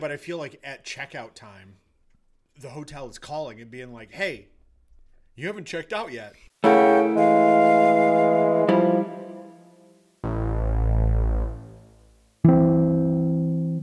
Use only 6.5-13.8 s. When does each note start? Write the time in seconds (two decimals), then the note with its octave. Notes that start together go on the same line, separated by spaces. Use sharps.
6.64 C#3 A3 E4 A#4 F#5 G5
7.16 E3 G#3 F5
8.69 F3 G3 E4
10.24 A1
12.44 E3 C4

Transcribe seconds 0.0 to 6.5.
But I feel like at checkout time, the hotel is calling and being like, "Hey, you haven't checked out yet."